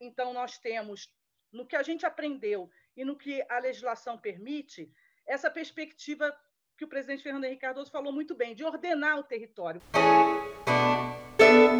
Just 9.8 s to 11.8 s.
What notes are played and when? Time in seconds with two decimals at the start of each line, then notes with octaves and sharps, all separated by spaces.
9.94 E3 A3 C#4 G#4
10.67 B2 A3 D4
11.39 B3 D4 A4 E5